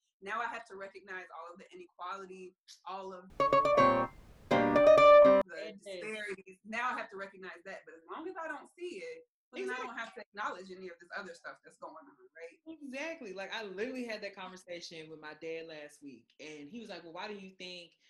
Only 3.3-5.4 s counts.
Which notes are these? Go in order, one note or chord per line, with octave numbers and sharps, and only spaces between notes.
C#5
C#5
D5
A#2 G3 C4 C#5
B2 G3 A#3 D4 C5
D5
D#5
D5
G3 C4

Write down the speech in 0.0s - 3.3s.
now I have to recognize all of the inequality, all of